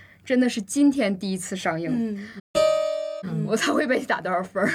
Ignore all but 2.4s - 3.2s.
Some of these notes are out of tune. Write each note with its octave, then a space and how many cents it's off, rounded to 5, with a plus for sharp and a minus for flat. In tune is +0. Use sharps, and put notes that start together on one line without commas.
D#4 +15 D5 +0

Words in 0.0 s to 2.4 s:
真的是今天第一次上映，